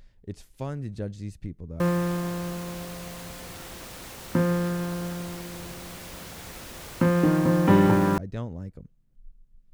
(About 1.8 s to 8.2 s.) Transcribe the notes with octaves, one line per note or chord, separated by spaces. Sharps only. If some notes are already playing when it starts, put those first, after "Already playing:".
Already playing: F3
F3
F3
D#3
F3
G2 G3
G2 G3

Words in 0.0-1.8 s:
It's fun to judge these people, though.